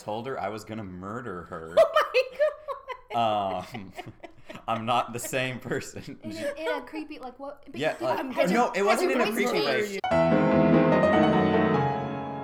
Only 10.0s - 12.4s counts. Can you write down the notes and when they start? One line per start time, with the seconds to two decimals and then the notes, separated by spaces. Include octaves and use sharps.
10.04 F#5
10.11 E2 E5
10.31 D#3 G#3 C4
10.51 E2
10.72 D#3 G#3 C4
10.92 F#2 D#5
11.03 D#5
11.12 A3 F#5
11.16 D#3
11.23 F#5
11.33 F#2
11.53 D#3 A3
11.73 C#3 G#5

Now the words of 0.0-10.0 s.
told her I was gonna murder her. oh my god. Um, I'm not the same person. In a, in a creepy, like what? but Yeah, like, has no, it wasn't in a creepy way.